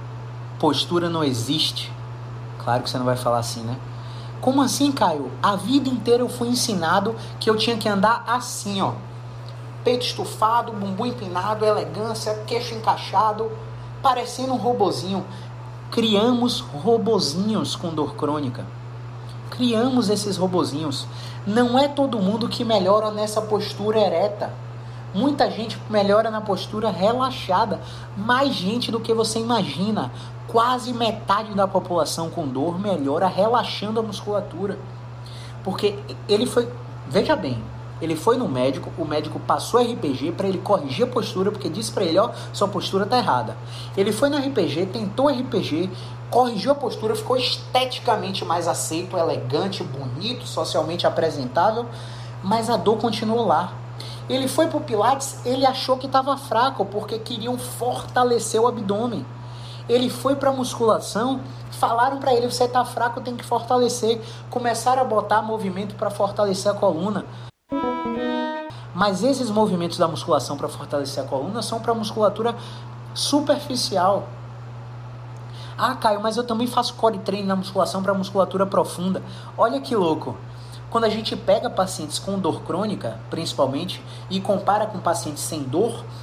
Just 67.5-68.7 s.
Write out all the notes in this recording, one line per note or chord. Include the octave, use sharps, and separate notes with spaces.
C#4 E4
B3
A#3
B3 D#4